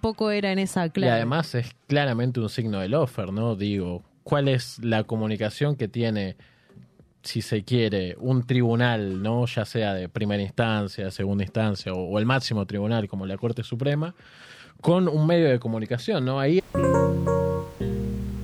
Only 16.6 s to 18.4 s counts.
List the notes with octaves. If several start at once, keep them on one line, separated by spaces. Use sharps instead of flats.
F2 C#3 F3 C#5
C5
A#4 C#5
A#4 C#5
C2 A#2 G3 A#3